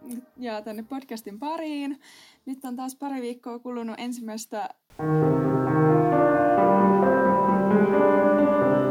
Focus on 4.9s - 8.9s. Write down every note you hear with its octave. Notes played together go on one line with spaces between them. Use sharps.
D#3
C3
C3
D#3
F4
D4
F4
G3
G3
C4
G3
G3
G#3
D4
D4
D4
C3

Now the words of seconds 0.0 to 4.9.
ja tänne podcastin pariin. Nyt on taas pari viikkoa kulunut ensimmäisestä